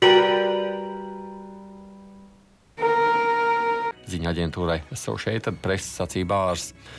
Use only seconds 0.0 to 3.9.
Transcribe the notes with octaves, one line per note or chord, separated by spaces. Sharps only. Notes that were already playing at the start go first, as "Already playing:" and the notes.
G3 F#4 A#4 B4 F#7
A#4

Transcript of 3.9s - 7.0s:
ziņā aģentūrai Associated Press sacīja Bārs.